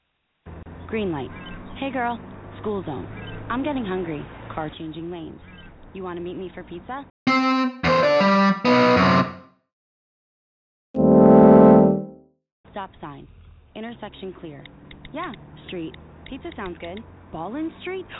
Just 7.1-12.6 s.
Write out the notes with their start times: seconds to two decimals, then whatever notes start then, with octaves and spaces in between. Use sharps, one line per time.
7.27 C4
7.84 E2 C5
8.03 D3 D5
8.20 G3
8.65 B3 D#4
8.96 F#2 C3
10.98 D#2 G3 A3 C4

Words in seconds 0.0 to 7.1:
Green light. Hey girl, school zone. I'm getting hungry. Car changing lanes. You want to meet me for pizza?